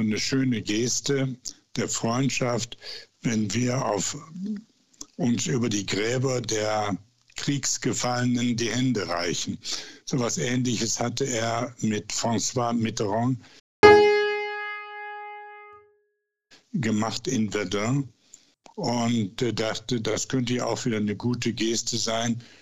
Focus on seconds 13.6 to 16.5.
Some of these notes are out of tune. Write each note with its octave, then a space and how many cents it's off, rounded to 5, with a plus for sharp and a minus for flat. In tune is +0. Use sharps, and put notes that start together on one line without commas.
G#4 +0